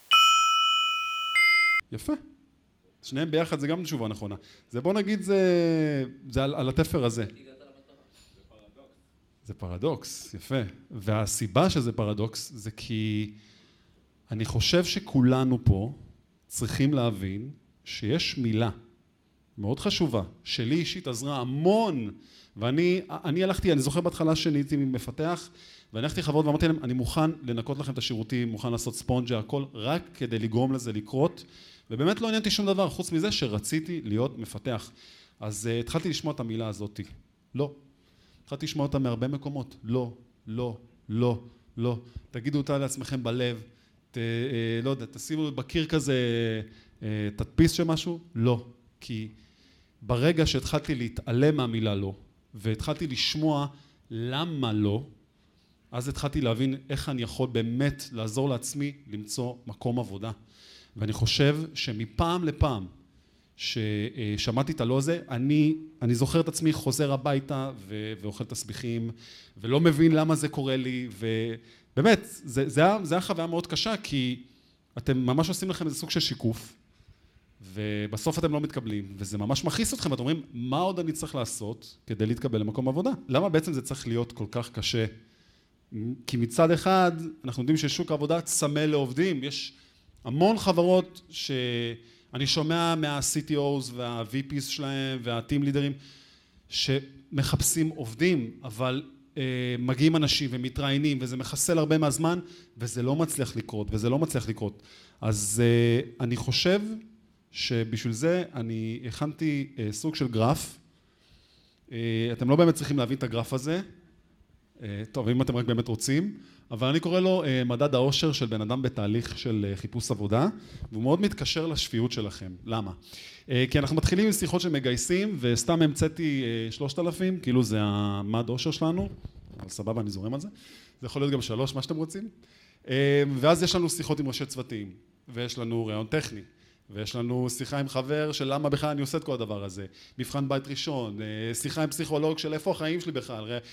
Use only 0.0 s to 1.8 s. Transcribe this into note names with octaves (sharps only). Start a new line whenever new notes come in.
E6 D#7 F#7
C7